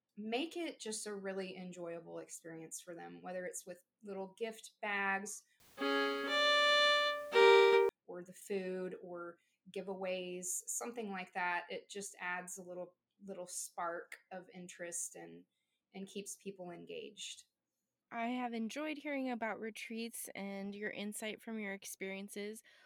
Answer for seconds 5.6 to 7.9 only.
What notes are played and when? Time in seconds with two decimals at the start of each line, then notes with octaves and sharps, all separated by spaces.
5.78 C#4 G#4
6.28 D5
7.32 G4 A#4